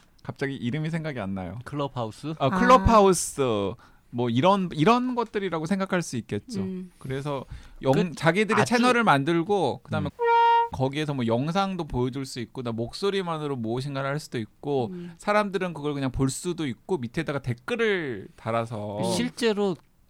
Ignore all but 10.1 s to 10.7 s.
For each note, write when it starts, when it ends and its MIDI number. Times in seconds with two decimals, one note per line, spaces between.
10.21 10.61 70